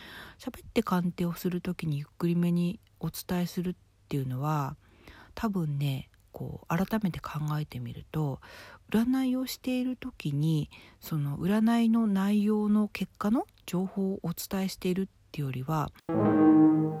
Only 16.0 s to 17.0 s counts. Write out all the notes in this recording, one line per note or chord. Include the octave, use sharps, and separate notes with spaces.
E3
A2
G#3
D#3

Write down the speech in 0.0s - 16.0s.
喋って鑑定をする時にゆっくりめにお伝えするっていうのは多分ねこう改めて考えてみると占いをしている時にその占いの内容の結果の情報をお伝えしているっていうよりは